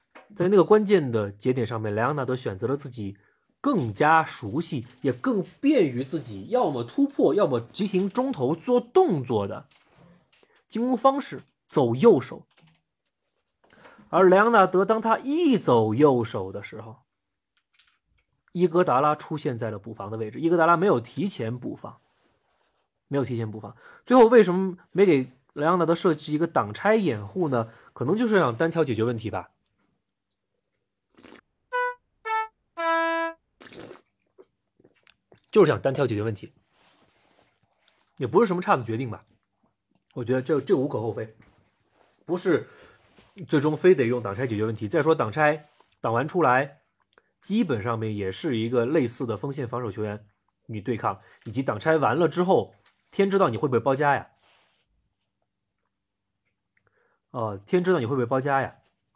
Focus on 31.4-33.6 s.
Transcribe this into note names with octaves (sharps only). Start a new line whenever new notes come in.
B4
A4
E4